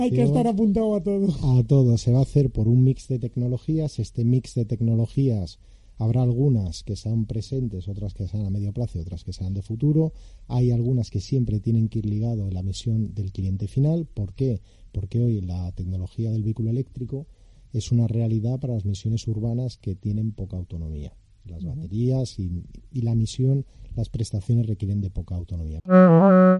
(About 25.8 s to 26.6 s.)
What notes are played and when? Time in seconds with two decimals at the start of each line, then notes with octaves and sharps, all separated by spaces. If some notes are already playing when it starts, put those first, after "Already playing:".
25.88 F#3
26.09 E3
26.21 G3
26.30 F#3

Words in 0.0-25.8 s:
Hay que estar apuntado a todo. A todo. Se va a hacer por un mix de tecnologías. Este mix de tecnologías Habrá algunas que sean presentes, otras que sean a medio plazo y otras que sean de futuro. Hay algunas que siempre tienen que ir ligado a la misión del cliente final. ¿Por qué? Porque hoy la tecnología del vehículo eléctrico es una realidad para las misiones urbanas que tienen poca autonomía. Las baterías y, la misión, las prestaciones requieren de poca autonomía.